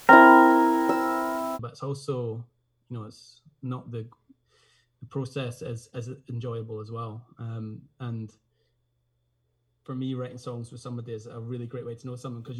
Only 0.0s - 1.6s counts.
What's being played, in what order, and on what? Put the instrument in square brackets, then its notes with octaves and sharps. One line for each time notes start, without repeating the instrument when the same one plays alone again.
[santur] C4 E4 [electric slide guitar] A#4
[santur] E6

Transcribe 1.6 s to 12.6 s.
but it's also you know it's not the the process as as enjoyable as well. Um, and for me, writing songs with somebody is a really great way to know someone because